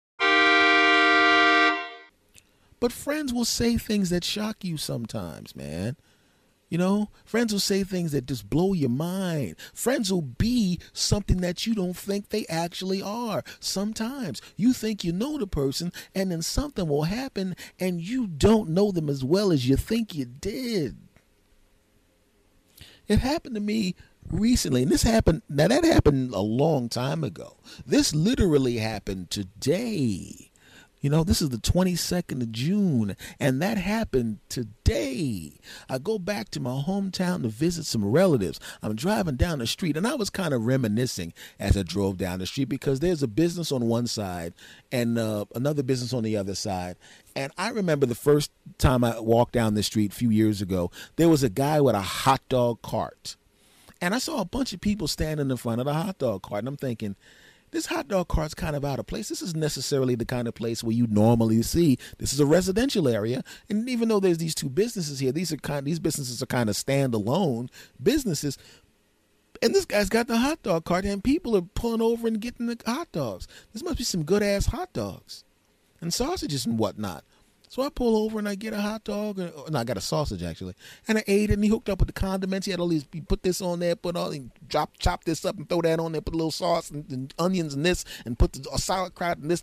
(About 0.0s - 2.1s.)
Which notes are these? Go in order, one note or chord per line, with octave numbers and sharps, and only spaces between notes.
D#4 G4 A#4 F5 G5 C6